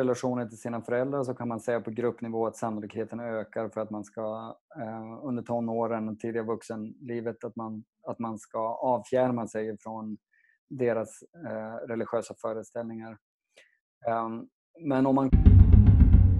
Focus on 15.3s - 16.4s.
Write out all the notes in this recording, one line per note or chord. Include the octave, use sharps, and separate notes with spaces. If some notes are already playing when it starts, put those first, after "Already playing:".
D#3
F#2
F2
G#2
F#2
F2
F#2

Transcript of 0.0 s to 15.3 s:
relationer till sina föräldrar så kan man säga på gruppnivå att sannolikheten ökar för att man ska eh, under tonåren och tidiga vuxenlivet att man, att man ska avfjärma sig från deras eh, religiösa föreställningar. Ehm, men om man